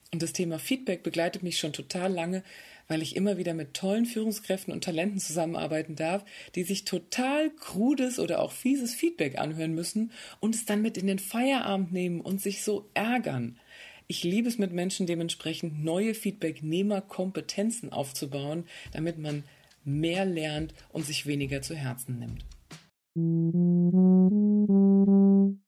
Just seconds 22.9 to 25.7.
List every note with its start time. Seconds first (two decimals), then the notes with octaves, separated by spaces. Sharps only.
23.16 E3
23.53 F3
23.93 F#3
24.31 G#3
24.69 G3
25.06 G3